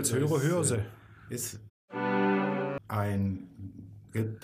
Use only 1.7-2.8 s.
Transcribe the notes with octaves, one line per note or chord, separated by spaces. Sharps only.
B2 G3 B3 D4
C#3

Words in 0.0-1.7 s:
als Also Hörer es, höre sie. Ist